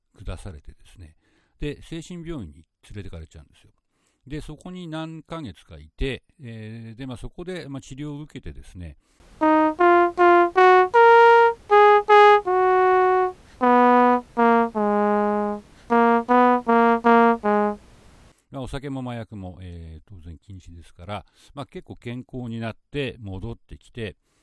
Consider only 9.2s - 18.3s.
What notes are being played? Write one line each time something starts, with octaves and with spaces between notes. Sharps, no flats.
D#4
F4
F4
F#4
A#4
G#4
G#4
F#4
B3
A#3
G#3
A#3
B3
A#3
A#3
G#3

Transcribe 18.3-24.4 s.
まあ、お酒も麻薬も、えー、当然禁止ですから、まあ、結構健康になって戻ってきて、